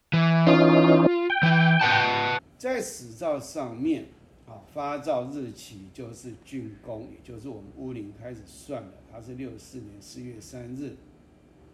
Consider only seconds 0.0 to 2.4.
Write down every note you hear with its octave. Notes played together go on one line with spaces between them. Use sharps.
E3
E3 C#4 D#4 F4
G5
E3 E4
B4 F#5 A5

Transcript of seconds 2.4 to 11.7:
在史照上面啊，发照日期就是竣工，也就是我们屋龄开始算的，它是六四年四月三日。